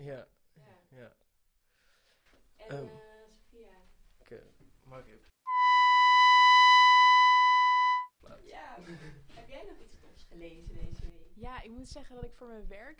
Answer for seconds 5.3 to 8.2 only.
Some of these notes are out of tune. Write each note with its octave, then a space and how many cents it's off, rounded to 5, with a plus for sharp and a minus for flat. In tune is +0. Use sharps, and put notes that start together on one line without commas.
B5 +15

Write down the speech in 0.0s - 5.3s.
Ja, Ja. ja. En Ehm. eh, Sophia, Ik maak even